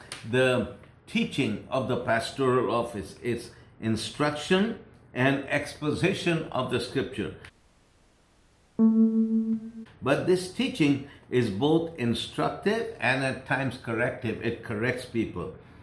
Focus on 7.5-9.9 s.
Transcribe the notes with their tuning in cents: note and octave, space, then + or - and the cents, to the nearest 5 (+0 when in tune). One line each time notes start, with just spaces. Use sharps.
A3 +25